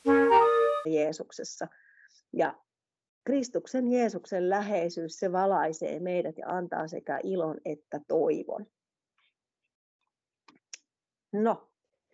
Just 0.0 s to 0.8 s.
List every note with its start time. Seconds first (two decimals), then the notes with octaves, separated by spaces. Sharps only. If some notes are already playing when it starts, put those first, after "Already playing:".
0.06 C#4 A#4
0.29 G4 A#5
0.41 D5 D#6